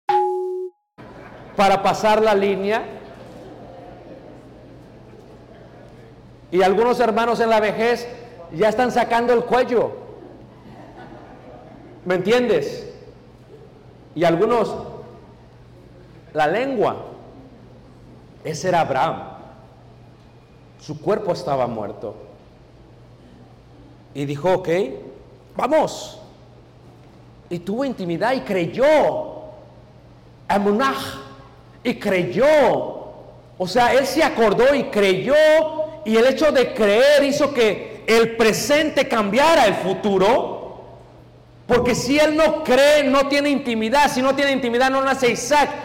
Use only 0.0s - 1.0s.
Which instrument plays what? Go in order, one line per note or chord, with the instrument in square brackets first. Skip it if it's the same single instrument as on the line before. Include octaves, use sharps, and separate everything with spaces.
[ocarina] F#4 [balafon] G#5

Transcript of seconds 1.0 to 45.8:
para pasar la línea. Y algunos hermanos en la vejez ya están sacando el cuello. ¿Me entiendes? Y algunos, la lengua. Ese era Abraham. Su cuerpo estaba muerto. Y dijo, ok, vamos. Y tuvo intimidad y creyó. Amunah. Y creyó. O sea, él se acordó y creyó. Y el hecho de creer hizo que el presente cambiara el futuro. Porque si él no cree, no tiene intimidad. Si no tiene intimidad, no nace Isaac.